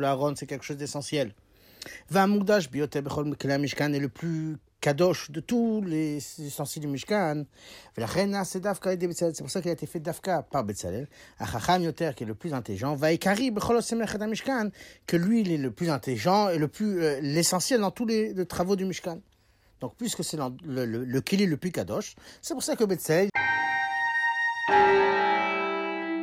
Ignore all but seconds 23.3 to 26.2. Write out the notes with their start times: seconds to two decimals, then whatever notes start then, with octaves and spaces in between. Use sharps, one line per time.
23.35 G5 A#5 C7
24.69 G3 E4 G4 G#5 A5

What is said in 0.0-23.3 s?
le Haron c'est quelque chose d'essentiel. Va Moudash Biote Bechol Mishkan est le plus kadosh de tous les ustensiles du Mishkan. C'est pour ça qu'il a été fait Dafka par Betzalel. Achacham Yoter, qui est le plus intelligent, va Bechol Mishkan, que lui, il est le plus intelligent et le plus, euh, l'essentiel dans tous les, travaux du Mishkan. Donc, puisque c'est le, le, le, le kili le plus kadosh, c'est pour ça que Betzalel,